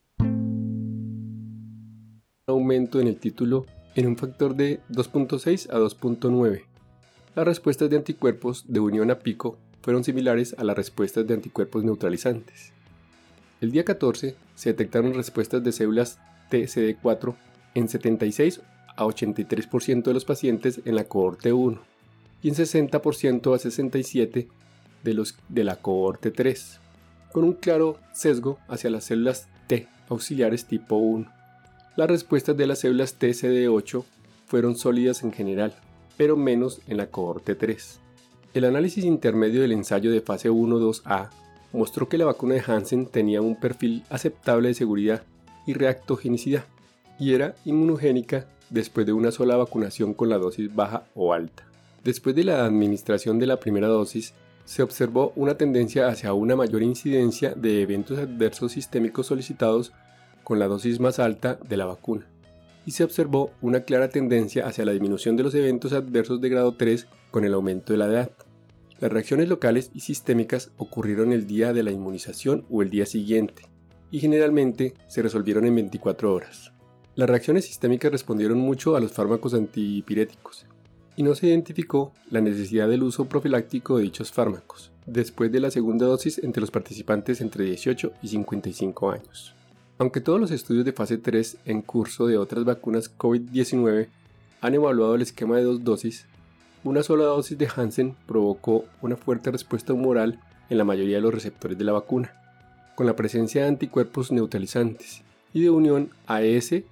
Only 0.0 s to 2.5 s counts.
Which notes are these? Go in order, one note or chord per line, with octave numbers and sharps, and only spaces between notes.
A2 A3 C4